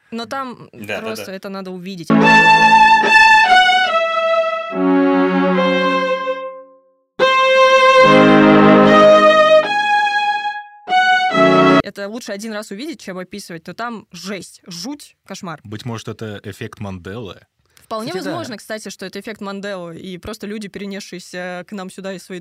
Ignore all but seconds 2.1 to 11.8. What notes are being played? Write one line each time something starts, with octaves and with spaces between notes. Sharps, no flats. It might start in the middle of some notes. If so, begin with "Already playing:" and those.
Already playing: E3 A3 C#4
A5
A5
F#5
E5
F#3 C#4
C5
C5
D#3 G#3 C4
D#5
G#5
F#5
D#3 F#3 A3 C#4 E5